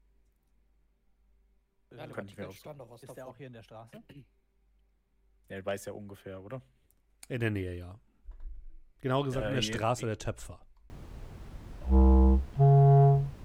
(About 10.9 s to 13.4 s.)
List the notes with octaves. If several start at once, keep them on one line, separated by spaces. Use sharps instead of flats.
C2
C#3